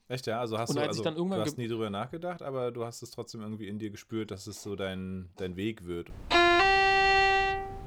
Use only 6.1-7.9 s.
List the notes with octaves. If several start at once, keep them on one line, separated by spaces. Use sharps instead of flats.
F4
G4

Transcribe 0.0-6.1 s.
Echt, ja? Also hast Und du, als also, ich dann irgendwann du hast nie drüber nachgedacht, aber du hast es trotzdem irgendwie in dir gespürt, dass es so dein, dein Weg wird,